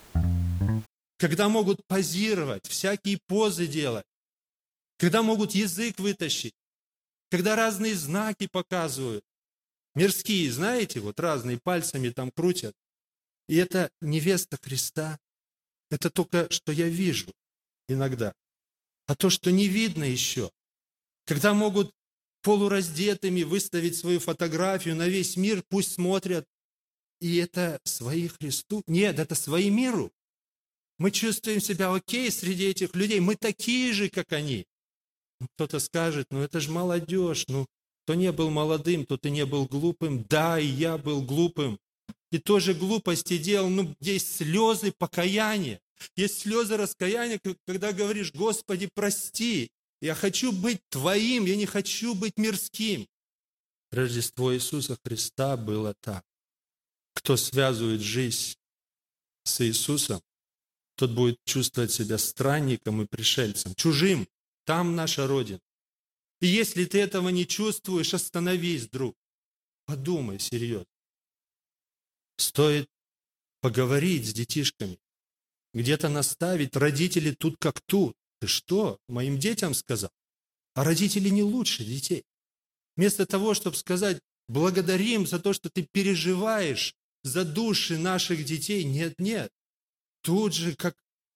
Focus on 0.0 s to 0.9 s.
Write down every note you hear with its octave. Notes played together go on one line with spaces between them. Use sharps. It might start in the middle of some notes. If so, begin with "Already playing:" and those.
E2
F2
G2
A2